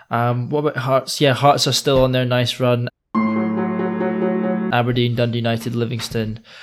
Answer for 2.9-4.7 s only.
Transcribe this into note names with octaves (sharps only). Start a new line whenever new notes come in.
A2 C6
F#3
F#3
F#3
F#3
F#3
F#3